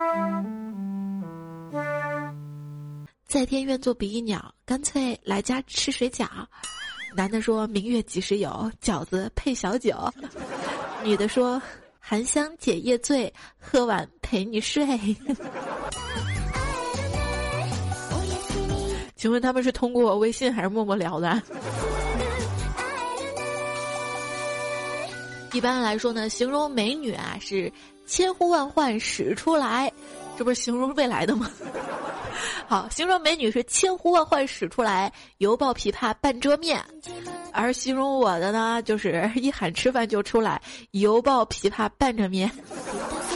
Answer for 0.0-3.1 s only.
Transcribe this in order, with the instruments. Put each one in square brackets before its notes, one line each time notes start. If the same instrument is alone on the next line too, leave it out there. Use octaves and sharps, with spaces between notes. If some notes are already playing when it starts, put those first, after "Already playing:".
Already playing: [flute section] E4
[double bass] G3
A3
G3
E3
[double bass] D3 [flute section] D4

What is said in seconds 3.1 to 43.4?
：“在天愿做比翼鸟，干脆来家吃水饺。”男的说：“明月几时有？饺子配小酒。”女的说。含香解夜醉，喝完陪你睡。请问他们是通过微信还是陌陌聊的？一般来说呢，形容美女啊是千呼万唤始出来，这不是形容未来的吗？好，形容美女是千呼万唤始出来，犹抱琵琶半遮面。而形容我的呢，就是一喊吃饭就出来，犹抱琵琶半遮面。